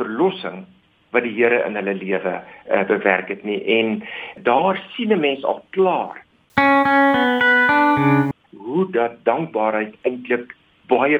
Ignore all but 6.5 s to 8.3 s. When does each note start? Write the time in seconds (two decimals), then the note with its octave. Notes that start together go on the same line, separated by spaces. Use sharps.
6.58 C#4
6.85 C#4
7.14 B3
7.41 B4
7.69 D4
7.97 C#3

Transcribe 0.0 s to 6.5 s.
verlossing wat die Here in hulle lewe uh, bewerk het nie en daar sien 'n mens al klaar